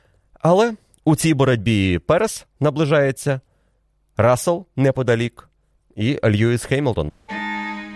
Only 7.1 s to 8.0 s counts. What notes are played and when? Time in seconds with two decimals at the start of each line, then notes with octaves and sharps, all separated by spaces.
7.29 G#3 D#4 A5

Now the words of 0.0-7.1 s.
Але у цій боротьбі Перес наближається, Рассел неподалік, і Льюіс Хеймлтон